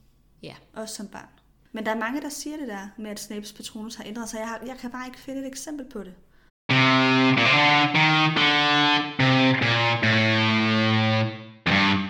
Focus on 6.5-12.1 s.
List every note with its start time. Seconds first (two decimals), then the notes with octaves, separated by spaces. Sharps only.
6.71 C3
7.38 A#2
7.46 C3
7.53 D3
7.96 D#3
8.37 D3
9.20 C3
9.62 A#2
10.03 A2
11.67 F2
11.71 G2